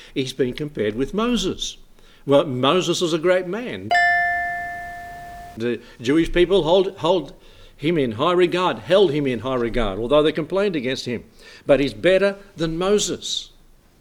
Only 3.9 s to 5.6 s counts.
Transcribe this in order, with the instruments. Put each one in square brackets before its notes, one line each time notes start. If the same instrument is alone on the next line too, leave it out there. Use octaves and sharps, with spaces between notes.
[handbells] F5 A6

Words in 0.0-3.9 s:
He's being compared with Moses. Well, Moses was a great man.